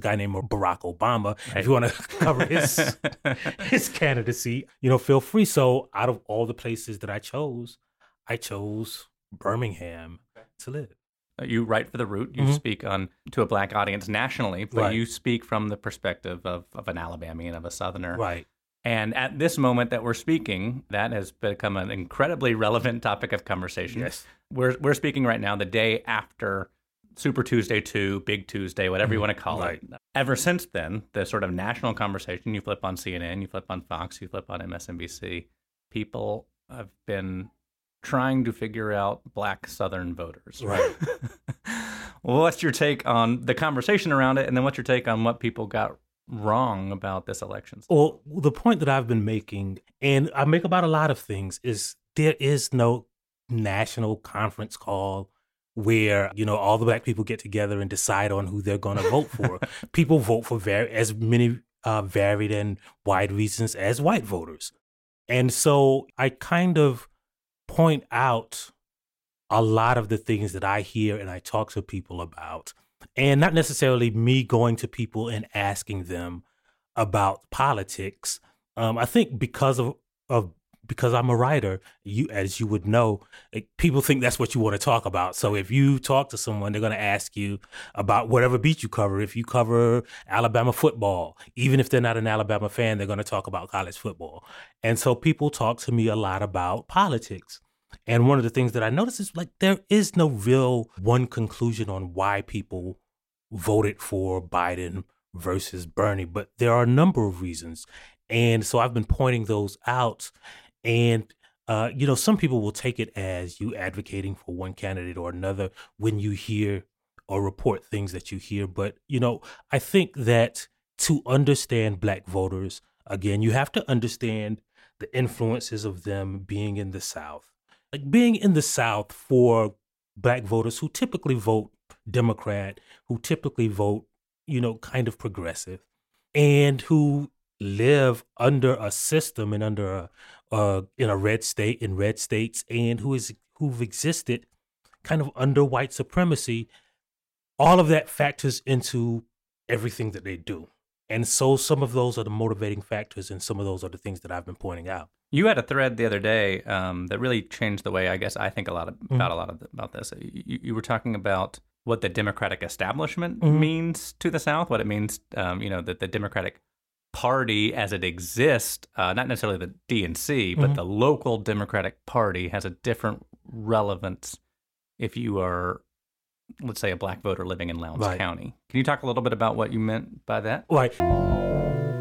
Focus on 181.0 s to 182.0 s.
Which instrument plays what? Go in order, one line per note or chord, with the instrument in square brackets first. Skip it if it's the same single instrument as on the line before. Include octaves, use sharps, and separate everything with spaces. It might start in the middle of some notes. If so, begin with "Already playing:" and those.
Already playing: [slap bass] F2 [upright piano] E4 F4
[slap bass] F#1
F#1
D3
B2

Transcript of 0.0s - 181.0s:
guy named Barack Obama. Right. If you want to cover his his candidacy, you know, feel free. So out of all the places that I chose, I chose Birmingham to live. Uh, you write for the Root. You mm-hmm. speak on to a black audience nationally, but right. you speak from the perspective of, of an Alabamian, of a Southerner. Right. And at this moment that we're speaking, that has become an incredibly relevant topic of conversation. Yes. We're, we're speaking right now, the day after Super Tuesday 2, Big Tuesday, whatever you want to call Right. it. Ever since then, the sort of national conversation, you flip on CNN, you flip on Fox, you flip on MSNBC, people have been trying to figure out black Southern voters. Right. what's your take on the conversation around it? And then what's your take on what people got wrong about this election? Well, the point that I've been making, and I make about a lot of things, is there is no national conference call where you know all the black people get together and decide on who they're going to vote for. people vote for very as many uh, varied and wide reasons as white voters, and so I kind of point out a lot of the things that I hear and I talk to people about, and not necessarily me going to people and asking them about politics. Um, I think because of of because I'm a writer, you as you would know, people think that's what you want to talk about. So if you talk to someone, they're going to ask you about whatever beat you cover. If you cover Alabama football, even if they're not an Alabama fan, they're going to talk about college football. And so people talk to me a lot about politics. And one of the things that I notice is like there is no real one conclusion on why people voted for Biden versus Bernie, but there are a number of reasons. And so I've been pointing those out. And, uh, you know, some people will take it as you advocating for one candidate or another when you hear or report things that you hear. But, you know, I think that to understand black voters, again, you have to understand the influences of them being in the South. Like being in the South for black voters who typically vote Democrat, who typically vote, you know, kind of progressive, and who live under a system and under a uh, in a red state in red states, and who is who've existed kind of under white supremacy. All of that factors into everything that they do. And so some of those are the motivating factors, and some of those are the things that I've been pointing out. You had a thread the other day um, that really changed the way I guess I think a lot of, Mm-hmm. about a lot of about this. You, you were talking about what the Democratic establishment Mhm. means to the South, what it means, um, you know, that the Democratic Party as it exists, uh, not necessarily the DNC, but Mhm. the local Democratic Party has a different relevance if you are, let's say, a black voter living in Lowndes Right. County. Can you talk a little bit about what you meant by that? Right.